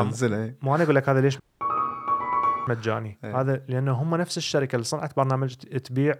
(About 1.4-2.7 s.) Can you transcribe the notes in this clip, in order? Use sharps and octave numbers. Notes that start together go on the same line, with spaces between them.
C#6
D#6
C#6
C#6
B5
C#6
C#6